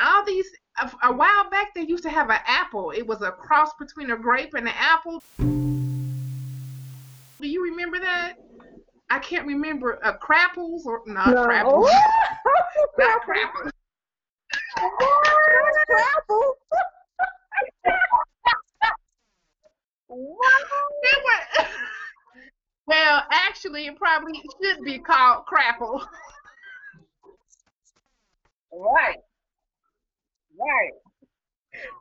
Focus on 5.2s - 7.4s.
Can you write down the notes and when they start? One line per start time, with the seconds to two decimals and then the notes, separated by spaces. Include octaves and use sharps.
5.39 C3 D4